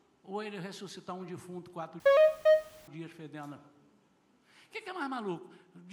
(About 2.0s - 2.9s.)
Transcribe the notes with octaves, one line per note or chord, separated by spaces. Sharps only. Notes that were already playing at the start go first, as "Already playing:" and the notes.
C#5
D#5
D#5